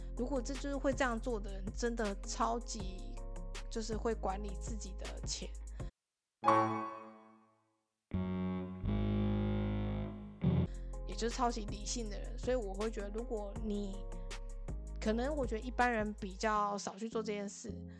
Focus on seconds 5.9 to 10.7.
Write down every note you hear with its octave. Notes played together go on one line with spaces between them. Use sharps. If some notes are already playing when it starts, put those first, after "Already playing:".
A2 G#5 C#6
F#2
G#1 G#2
F2 C3 E3 F#3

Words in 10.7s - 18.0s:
也就是超级理性的人。所以我会觉得，如果你可能我觉得一般人比较少去做这件事。